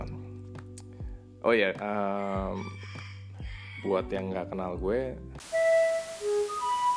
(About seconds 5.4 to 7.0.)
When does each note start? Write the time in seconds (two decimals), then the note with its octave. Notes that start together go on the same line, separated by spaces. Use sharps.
5.51 E5
6.19 G#4
6.48 D#6
6.61 B5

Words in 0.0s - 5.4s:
oh ya um, buat yang nggak kenal gue